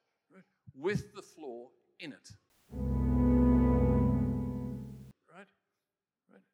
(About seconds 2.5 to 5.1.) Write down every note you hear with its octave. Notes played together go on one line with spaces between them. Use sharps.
C2 F#2 G#3 A3 B3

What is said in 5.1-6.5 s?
right? Right?